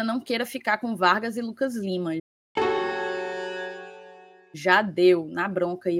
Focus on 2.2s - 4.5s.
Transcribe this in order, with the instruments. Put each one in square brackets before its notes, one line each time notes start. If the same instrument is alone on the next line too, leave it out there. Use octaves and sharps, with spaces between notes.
[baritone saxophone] F#3 [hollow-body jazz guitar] F#4 A4 [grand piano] G4 A5